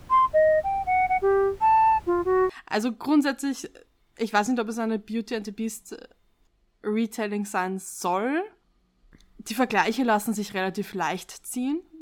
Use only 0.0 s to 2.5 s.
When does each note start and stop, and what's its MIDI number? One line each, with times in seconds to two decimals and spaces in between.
0.10 0.25 84
0.33 0.59 75
0.63 0.81 79
0.86 1.05 78
1.09 1.17 78
1.22 1.48 67
1.61 1.97 81
2.06 2.21 65
2.24 2.45 66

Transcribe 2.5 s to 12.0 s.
also grundsätzlich, ich weiß nicht, ob es eine Beauty and the Beast Retelling sein soll. Die Vergleiche lassen sich relativ leicht ziehen,